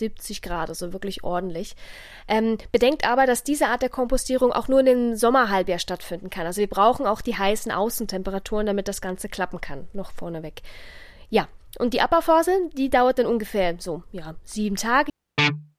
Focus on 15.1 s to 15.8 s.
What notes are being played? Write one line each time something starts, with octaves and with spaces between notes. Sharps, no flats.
D3